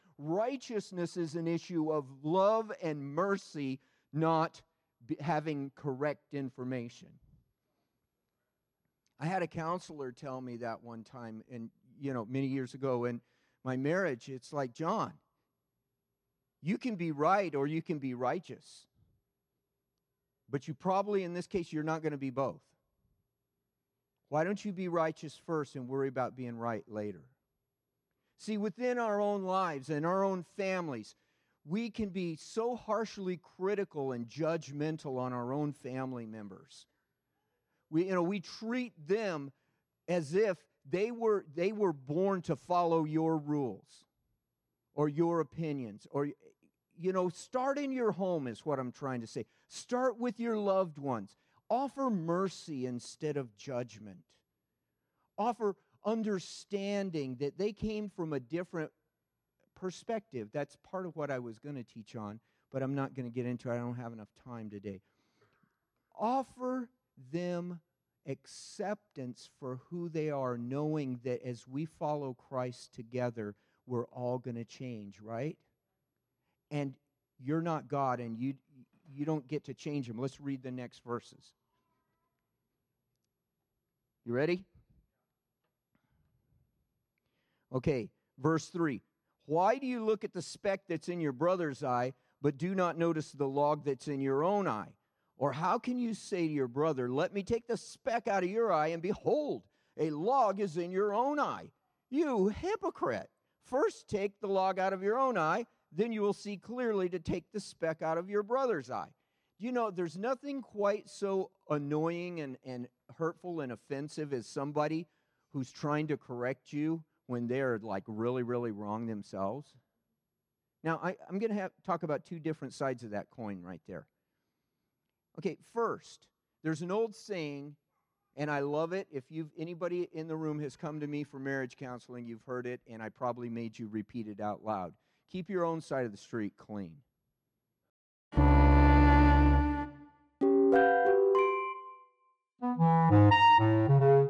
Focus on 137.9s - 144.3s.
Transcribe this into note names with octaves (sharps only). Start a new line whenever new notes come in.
C#2 D4
C#4 G4
B4 F5 F#5 G6
F#4 G4 B4
C6 D7
B3
E3
G#2
A#5
A2
C#3
C#3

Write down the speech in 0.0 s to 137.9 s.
Righteousness is an issue of love and mercy, not having correct information. I had a counselor tell me that one time, and you know, many years ago, in my marriage, it's like, John, you can be right or you can be righteous. But you probably, in this case, you're not going to be both. Why don't you be righteous first and worry about being right later? See, within our own lives and our own families, we can be so harshly critical and judgmental on our own family members. We, you know, we treat them as if they were, they were born to follow your rules or your opinions or you know start in your home is what i'm trying to say. Start with your loved ones. Offer mercy instead of judgment. Offer understanding that they came from a different perspective. That's part of what i was going to teach on but i'm not going to get into it. I don't have enough time today. Offer them acceptance for who they are knowing that as we follow christ together we're all going to change, right? And you're not God and you you don't get to change them. Let's read the next verses. You ready? Okay, verse 3. Why do you look at the speck that's in your brother's eye, but do not notice the log that's in your own eye? Or how can you say to your brother, Let me take the speck out of your eye, and behold, a log is in your own eye? You hypocrite! First, take the log out of your own eye, then you will see clearly to take the speck out of your brother's eye. You know, there's nothing quite so annoying and, and hurtful and offensive as somebody who's trying to correct you when they're like really, really wrong themselves. Now, I, am going to talk about two different sides of that coin right there. Okay, first, there's an old saying and I love it. If you've anybody in the room has come to me for marriage counseling, you've heard it, and I probably made you repeat it out loud. Keep your own side of the street clean.